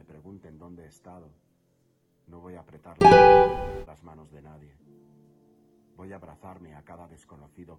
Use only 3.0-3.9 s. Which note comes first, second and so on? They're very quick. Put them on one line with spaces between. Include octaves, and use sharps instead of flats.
G4 G#5 G5 B4